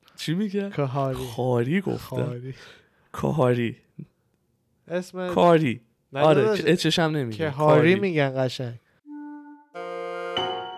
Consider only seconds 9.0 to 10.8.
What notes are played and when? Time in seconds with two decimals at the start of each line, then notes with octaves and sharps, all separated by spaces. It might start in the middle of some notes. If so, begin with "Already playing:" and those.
9.06 D4
9.75 F3 A#4
10.37 F#4 G#4 A#5 F#7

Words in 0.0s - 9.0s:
چی میگه؟ کهاری. خاری گفته خاری کاری اسم کاری. نه آره اچش هم نمیگه کهاری میگن قشنگ.